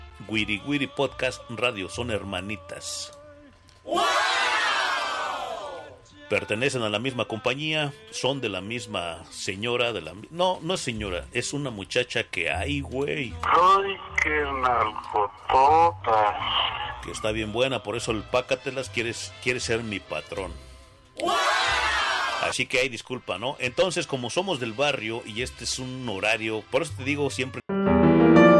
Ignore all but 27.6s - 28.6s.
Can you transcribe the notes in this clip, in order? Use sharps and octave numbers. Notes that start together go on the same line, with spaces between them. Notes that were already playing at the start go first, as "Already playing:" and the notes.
G3
E2
E3
A#3
F3 D5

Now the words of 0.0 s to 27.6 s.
Wiri Wiri Podcast Radio, son hermanitas. Pertenecen a la misma compañía, son de la misma señora, de la no, no es señora, es una muchacha que hay, güey. Ay, qué narcototas. que está bien buena, por eso el pácatelas quieres quiere ser mi patrón. Así que hay disculpa, ¿no? Entonces, como somos del barrio y este es un horario, por eso te digo siempre